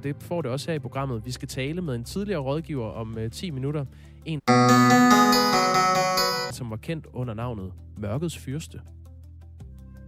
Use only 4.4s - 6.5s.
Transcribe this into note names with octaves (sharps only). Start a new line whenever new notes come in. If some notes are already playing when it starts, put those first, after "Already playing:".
B2
B3
B3
G#3
B4
F#3
F#3
F#3
B4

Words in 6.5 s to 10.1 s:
som var kendt under navnet Mørkets Fyrste.